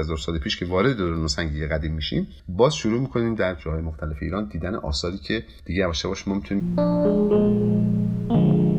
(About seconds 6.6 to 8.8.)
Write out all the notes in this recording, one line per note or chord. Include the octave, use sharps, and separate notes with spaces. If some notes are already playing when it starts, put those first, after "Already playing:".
Already playing: A#2 F3
D4
G#3
A#2 F3 G#3
A#3
D3 F3 G#3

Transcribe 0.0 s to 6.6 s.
هزار سال پیش که وارد دوره نوسنگی قدیم میشیم باز شروع می‌کنیم در جاهای مختلف ایران دیدن آثاری که دیگه یواش ما می‌تونیم